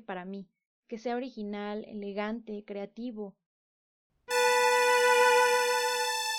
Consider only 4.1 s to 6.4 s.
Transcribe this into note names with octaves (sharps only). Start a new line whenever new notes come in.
B4 A5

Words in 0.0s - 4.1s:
para mí, que sea original, elegante, creativo?